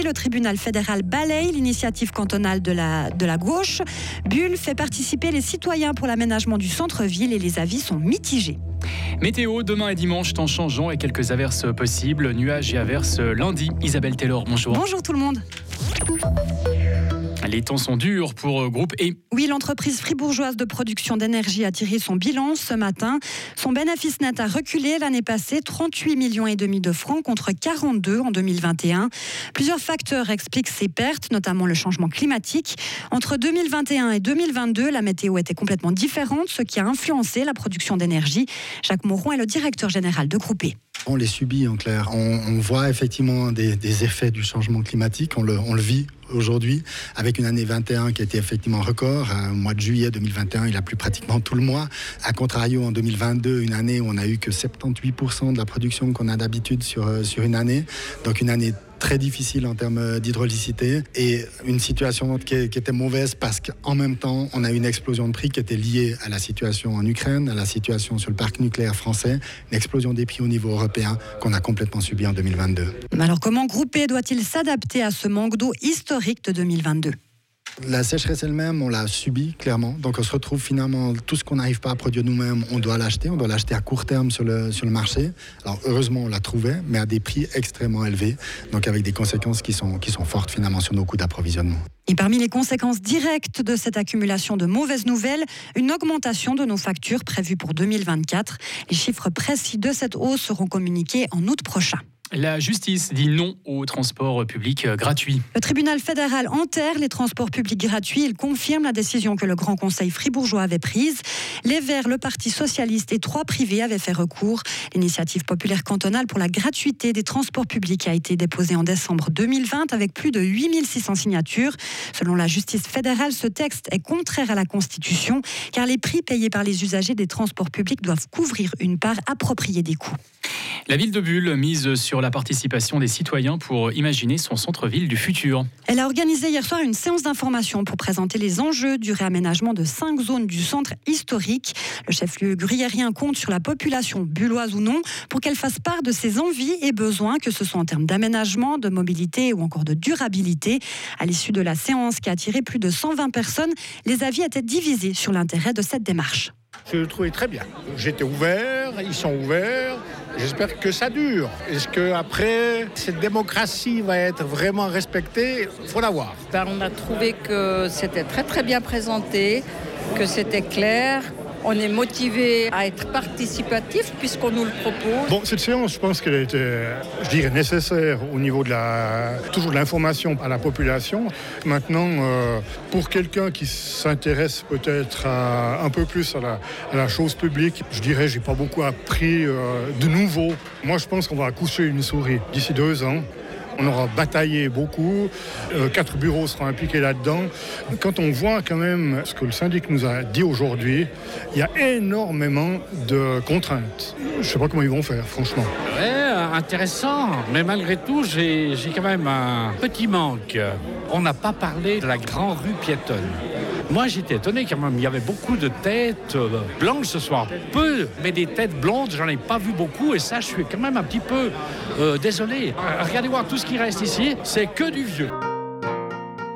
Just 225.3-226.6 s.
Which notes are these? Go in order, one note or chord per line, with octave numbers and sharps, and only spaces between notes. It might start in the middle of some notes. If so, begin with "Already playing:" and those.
Already playing: C3 G3 C4 D#4
A#4
A#2 F3 A#4
A#4
A#4